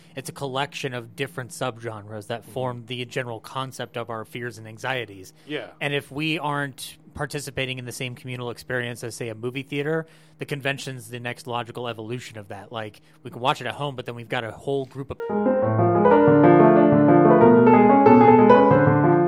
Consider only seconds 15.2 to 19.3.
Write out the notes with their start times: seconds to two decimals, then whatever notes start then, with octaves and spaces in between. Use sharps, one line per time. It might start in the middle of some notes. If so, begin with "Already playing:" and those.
Already playing: A#4
15.29 G#3
15.46 C4
15.62 A2
15.79 F3
15.95 G#3
16.05 B4
16.11 D4 A#4
16.27 D3
16.43 F3
16.59 A3
16.76 D4
16.92 D3
17.08 F3
17.25 A3
17.30 B4
17.41 B2 A#4
17.57 B2
17.67 A4
17.73 G#3 G#4
17.89 C#4
18.06 B2 A4
18.21 B2 G#4
18.28 A4
18.39 G#3
18.50 C#4 B4
18.71 D3 C5
18.87 D3
19.04 F3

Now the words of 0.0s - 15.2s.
It's a collection of different subgenres that mm-hmm. form the general concept of our fears and anxieties. Yeah. And if we aren't participating in the same communal experience as say a movie theater, the convention's the next logical evolution of that. Like we can watch it at home, but then we've got a whole group of